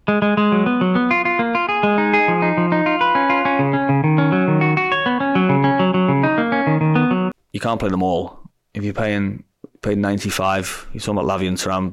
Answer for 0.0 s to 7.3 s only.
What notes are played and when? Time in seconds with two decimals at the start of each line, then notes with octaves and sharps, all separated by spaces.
0.08 G#3
0.22 G#3
0.37 G#3
0.52 F#3
0.66 B3
0.81 F#3
0.95 B3
1.11 F4
1.25 F4
1.39 A#3
1.55 F4
1.69 G#4
1.83 G#3
1.98 D#4
2.14 G#4
2.28 F3
2.42 D#4
2.57 F3
2.72 D#4
2.86 F4
3.01 B4
3.15 C#4
3.30 F4
3.45 C#4
3.59 C#3
3.73 C#4
3.89 C#3
4.04 D#3
4.18 C#4
4.32 F#3
4.48 D#3
4.61 F#4
4.77 F#4
4.92 C#5
5.06 B3
5.20 C#4
5.35 F#3
5.49 C#3
5.64 C#4
5.79 F#3
5.94 F#3
6.08 C#3
6.23 D#4
6.38 A#3
6.52 C#4
6.67 D#3
6.81 D#3
6.95 B3
7.11 F#3